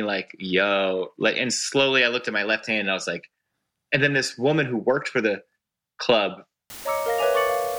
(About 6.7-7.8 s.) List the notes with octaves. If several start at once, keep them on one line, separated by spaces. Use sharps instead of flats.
C#5 D#5 A#5 D6 E6 C#7
A#4 F5 A#6
B4 C#5 E5 G#5 D6 F7
A#4 C#6 D6 A6 C#7 F#7
F5